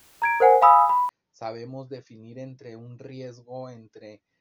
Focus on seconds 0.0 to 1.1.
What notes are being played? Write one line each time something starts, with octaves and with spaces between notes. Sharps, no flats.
A#5 G#6 D7
A#4 C5 F#5 G#5
F5 G#5 B5 D#6 E6
B5